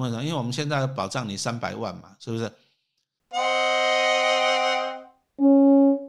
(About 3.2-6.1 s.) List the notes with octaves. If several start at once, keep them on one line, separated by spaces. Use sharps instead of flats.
C4 D#5 F#5
C#4